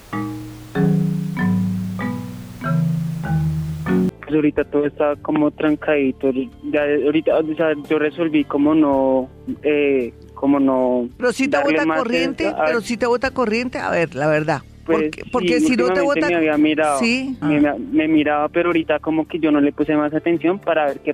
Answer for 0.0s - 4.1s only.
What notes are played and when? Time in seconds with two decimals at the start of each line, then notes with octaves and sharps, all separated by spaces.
0.13 A#2 G#3 D#4
0.75 D#3 F#3 C#4 G#4
1.37 G#2 F#3 B3
1.99 B2 G#3 B3
2.62 C#3 E3 B3
3.24 E2 D#3 G#3
3.86 B2 F#3 A#3 C#4 F#4